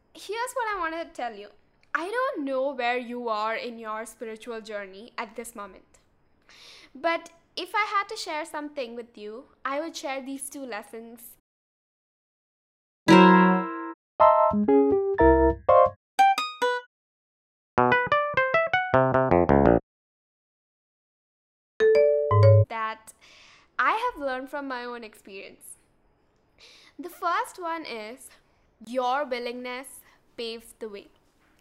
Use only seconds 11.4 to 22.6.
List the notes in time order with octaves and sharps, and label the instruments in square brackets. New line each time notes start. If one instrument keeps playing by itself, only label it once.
[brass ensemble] F#3 [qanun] E4 A#4 C5
[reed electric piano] D#5 E5 A5 A#5 C6 E6
G#3
C#4 G#4
G4
C2 E4 A#4 E5 A#5 A6
C5 D5 D#5 F5 C6 C#6
[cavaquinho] G5
D#6
B4
[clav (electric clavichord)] B2
B4
D5
C5
E5
F#5
C3
C3
F2
C#2
A#1
[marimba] A4
D5
G#2
C#5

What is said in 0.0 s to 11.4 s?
here's what I wanted to tell you I don't know where you are in your spiritual journey at this moment. But if I had to share something with you, I would share these two lessons